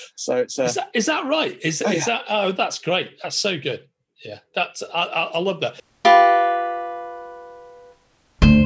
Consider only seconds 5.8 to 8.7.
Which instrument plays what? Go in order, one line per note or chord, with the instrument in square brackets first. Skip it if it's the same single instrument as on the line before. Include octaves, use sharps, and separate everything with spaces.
[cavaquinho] F4 G4 B4
[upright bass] D2 [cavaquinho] C5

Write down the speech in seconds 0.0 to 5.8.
So it's uh, Is that is that right? Is, Oh, is yeah. that? Oh, that's great. That's so good. Yeah, that's I, I, I love that.